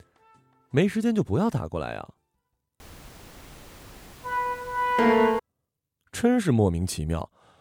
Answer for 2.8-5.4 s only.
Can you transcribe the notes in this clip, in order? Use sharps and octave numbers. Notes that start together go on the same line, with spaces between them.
B4
B4
A3 A#3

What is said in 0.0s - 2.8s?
没时间就不要打过来呀！